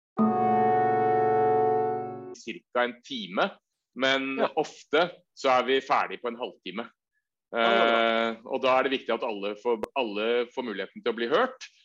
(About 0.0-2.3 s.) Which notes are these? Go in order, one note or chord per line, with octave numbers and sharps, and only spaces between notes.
A#2 C#3 A3 F#4 A4 D#6